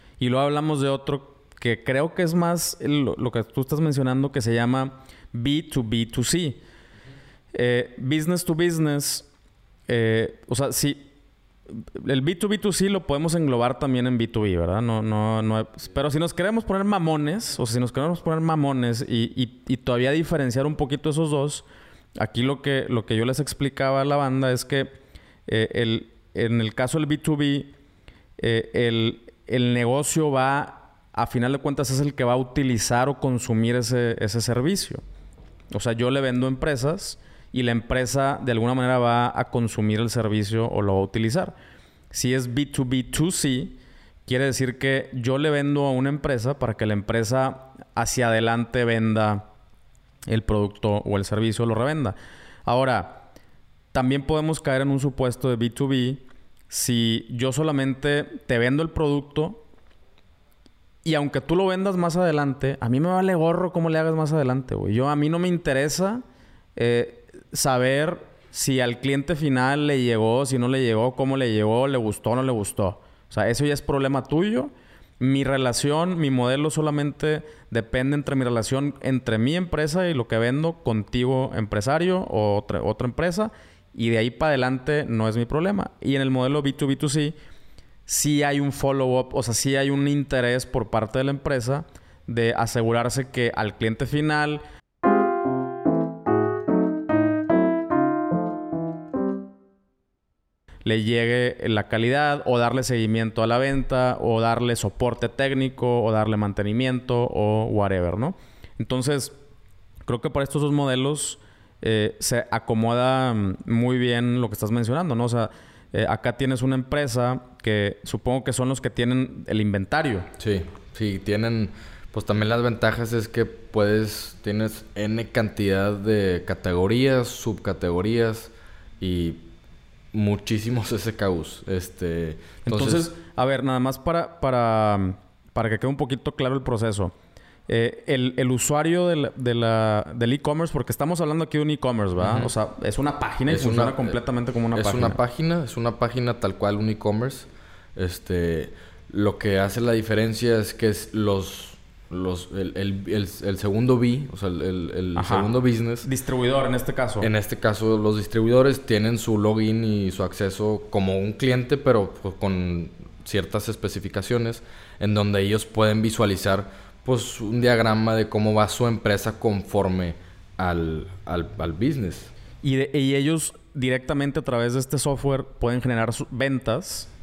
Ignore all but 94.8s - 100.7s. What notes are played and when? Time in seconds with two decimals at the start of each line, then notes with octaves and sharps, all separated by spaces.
95.03 G#3 C4 F4 G4
95.45 C3
95.85 E3 A3 C4
96.26 A2 F#4 G#4
96.68 F#3 A3 C4 D#4
97.09 A2 D#4
97.49 F#3 A3 C4 E4
97.90 C#3 D#4 F4
98.31 F3 A3
98.72 E3
99.14 G3 C4